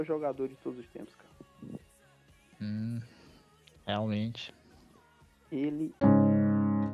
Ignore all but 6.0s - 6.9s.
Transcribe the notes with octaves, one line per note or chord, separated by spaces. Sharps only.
G#2 C#3 C#4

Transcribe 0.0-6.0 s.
jogador de todos os tempos, cara. Hum, realmente. Ele